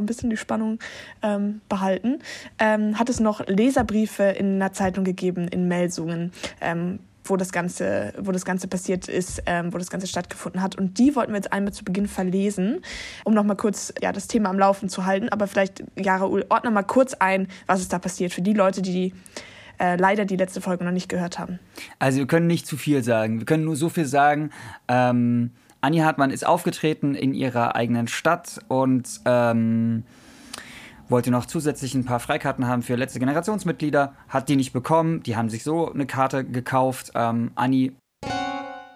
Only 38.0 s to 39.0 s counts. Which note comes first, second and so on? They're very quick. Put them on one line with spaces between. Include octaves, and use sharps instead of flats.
C#4 C4 F#5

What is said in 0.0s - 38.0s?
bisschen die Spannung ähm, behalten, ähm, hat es noch Leserbriefe in einer Zeitung gegeben, in Melsungen ähm, wo das Ganze, wo das Ganze passiert ist, ähm, wo das Ganze stattgefunden hat. Und die wollten wir jetzt einmal zu Beginn verlesen, um nochmal kurz ja, das Thema am Laufen zu halten. Aber vielleicht, Jara ordne mal kurz ein, was ist da passiert für die Leute, die äh, leider die letzte Folge noch nicht gehört haben. Also wir können nicht zu viel sagen. Wir können nur so viel sagen. Ähm, Anni Hartmann ist aufgetreten in ihrer eigenen Stadt und ähm, wollte noch zusätzlich ein paar Freikarten haben für letzte Generationsmitglieder, hat die nicht bekommen, die haben sich so eine Karte gekauft. Ähm, Anni